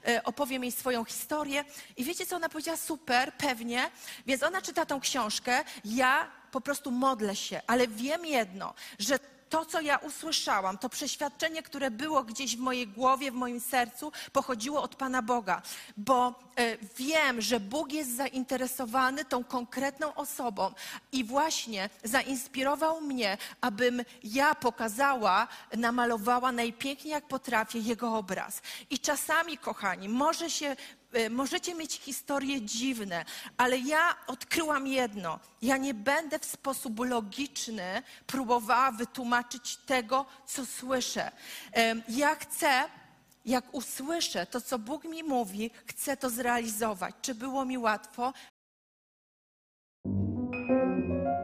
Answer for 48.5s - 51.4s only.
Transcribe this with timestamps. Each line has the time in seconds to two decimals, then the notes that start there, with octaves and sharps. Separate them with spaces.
50.05 G1
50.19 D#2
50.36 B3
50.53 D#7
50.69 C4
50.81 F#3
50.98 F2
51.10 C#5
51.25 F5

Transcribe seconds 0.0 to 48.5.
opowiem jej swoją historię. I wiecie co, ona powiedziała, super, pewnie, więc ona czyta tą książkę, ja po prostu modlę się, ale wiem jedno, że to, co ja usłyszałam, to przeświadczenie, które było gdzieś w mojej głowie, w moim sercu, pochodziło od Pana Boga, bo e, wiem, że Bóg jest zainteresowany tą konkretną osobą i właśnie zainspirował mnie, abym ja pokazała, namalowała najpiękniej jak potrafię Jego obraz. I czasami, kochani, może się możecie mieć historie dziwne, ale ja odkryłam jedno. Ja nie będę w sposób logiczny próbowała wytłumaczyć tego, co słyszę. Em, Ja chcę jak usłyszę to, co Bóg mi mówi, chcę to zrealizować. Czy było mi łatwo?